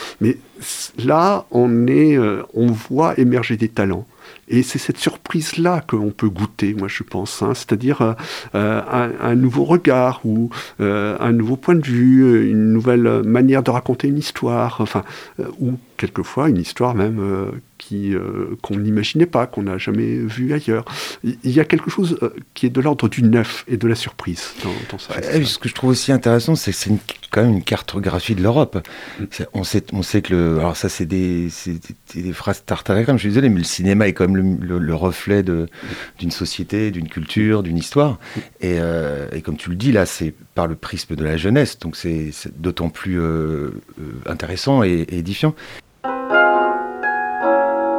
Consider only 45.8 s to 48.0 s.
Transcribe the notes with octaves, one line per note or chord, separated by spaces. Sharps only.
C4 B4
G#3 F4 F5
B3 F#4
G#5
A#3 C#4 E4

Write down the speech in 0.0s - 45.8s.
mais là, on, est, euh, on voit émerger des talents. Et c'est cette surprise-là qu'on peut goûter, moi je pense. hein. C'est-à-dire euh, euh, un, nouveau regard ou euh, un nouveau point de vue, une nouvelle manière de raconter une histoire, enfin, ou quelquefois une histoire même euh, qui euh, qu'on n'imaginait pas, qu'on n'a jamais vue ailleurs. Il y a quelque chose euh, qui est de l'ordre du neuf et de la surprise dans, dans festival. ce que je trouve aussi intéressant, c'est que c'est quand même une cartographie de l'Europe. Mm. On sait, on sait que le. Alors, ça, c'est des, des- des phrases crème, je suis désolé, mais le cinéma est quand même le, le- le reflet d'une société, d'une culture, d'une histoire. Et, et comme tu le dis, là, c'est par le prisme de la jeunesse, donc c'est d'autant plus intéressant et, et édifiant.